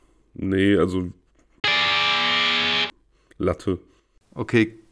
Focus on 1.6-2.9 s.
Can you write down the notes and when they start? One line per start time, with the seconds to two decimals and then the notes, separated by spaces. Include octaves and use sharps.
1.64 G#4 D5